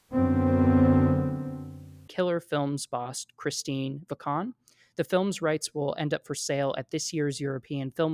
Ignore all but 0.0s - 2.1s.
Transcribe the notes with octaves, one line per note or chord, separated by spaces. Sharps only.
F#2 D3 B3 C4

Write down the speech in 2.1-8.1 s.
Killer Films boss Christine Vachon. The film's rights will end up for sale at this year's European film